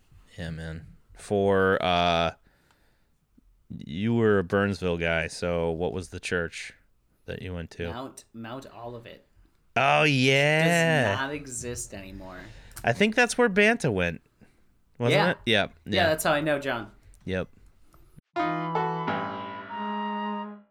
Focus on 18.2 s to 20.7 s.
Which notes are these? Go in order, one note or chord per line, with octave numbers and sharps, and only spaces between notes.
E3 D#4 F4 B5
F#4 A4
A1 G2
G#3 A#5